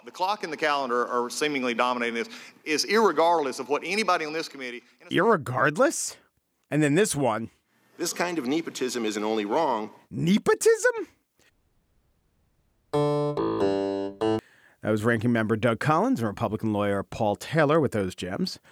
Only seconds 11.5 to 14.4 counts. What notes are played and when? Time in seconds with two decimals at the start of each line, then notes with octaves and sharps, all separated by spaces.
12.94 D3
13.37 A1
13.60 G2
14.21 A2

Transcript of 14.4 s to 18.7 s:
That was ranking member Doug Collins and Republican lawyer Paul Taylor with those gems.